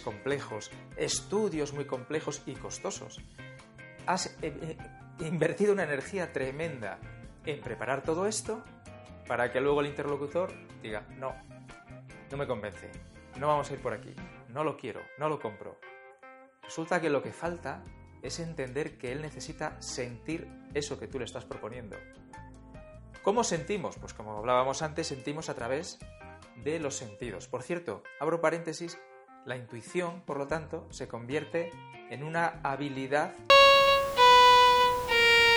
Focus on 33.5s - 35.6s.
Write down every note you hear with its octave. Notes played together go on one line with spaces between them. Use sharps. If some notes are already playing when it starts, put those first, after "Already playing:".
Already playing: C#5
B4
A#4